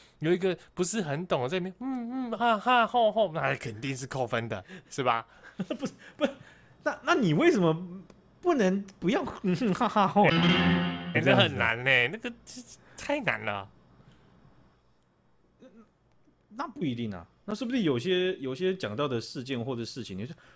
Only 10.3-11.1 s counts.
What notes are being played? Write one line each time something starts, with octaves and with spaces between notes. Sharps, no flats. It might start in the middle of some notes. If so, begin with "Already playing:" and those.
E3
E2
F3
F#3
F2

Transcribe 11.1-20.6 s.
这很难呢、欸，那个太难了。那不一定啊，那是不是有些有些讲到的事件或者事情，你说，